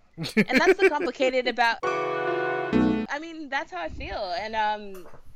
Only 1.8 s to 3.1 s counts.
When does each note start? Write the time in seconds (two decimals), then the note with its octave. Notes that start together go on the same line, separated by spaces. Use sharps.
1.83 C#3 E3 F#4 B4 C#6 D6
2.27 F4
2.73 B1 A3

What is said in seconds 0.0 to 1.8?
And that's the complicated about.